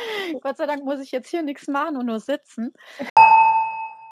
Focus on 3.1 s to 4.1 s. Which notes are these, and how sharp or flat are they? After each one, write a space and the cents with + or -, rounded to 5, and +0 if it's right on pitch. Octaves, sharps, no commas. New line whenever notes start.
A5 +25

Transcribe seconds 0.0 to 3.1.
Gott sei Dank muss ich jetzt hier nichts machen und nur sitzen.